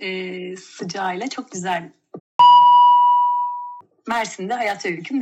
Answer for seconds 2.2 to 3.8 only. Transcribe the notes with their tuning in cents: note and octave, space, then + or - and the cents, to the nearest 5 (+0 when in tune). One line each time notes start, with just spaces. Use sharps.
B5 -20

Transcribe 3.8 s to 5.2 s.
Mersin'de hayat öyküm